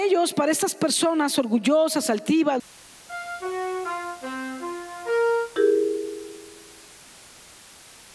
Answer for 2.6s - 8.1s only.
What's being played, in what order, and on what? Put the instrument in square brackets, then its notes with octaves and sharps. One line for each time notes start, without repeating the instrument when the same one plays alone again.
[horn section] F5
F#4
F4
C4
F4
A#4
[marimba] E4 G4 G#4 A#4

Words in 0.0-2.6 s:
ellos, para estas personas orgullosas, altivas,